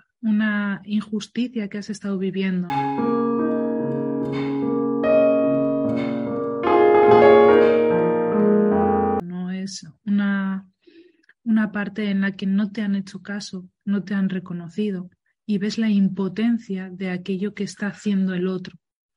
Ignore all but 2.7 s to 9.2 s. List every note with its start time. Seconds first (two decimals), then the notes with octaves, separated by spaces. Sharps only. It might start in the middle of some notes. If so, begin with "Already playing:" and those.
Already playing: C#3 G#5
2.98 A#3
3.39 D#4
3.80 C#3
4.21 C#3
4.62 A#3
5.03 C#4 D#5
5.43 C#3
5.85 A#2
6.27 A#3
6.63 F4
6.66 D#4 G#4
6.94 G#4
7.03 F4
7.08 A#2 G#4
7.22 C#5
7.48 D#4 A#4
7.90 F3
8.32 G#3
8.71 F2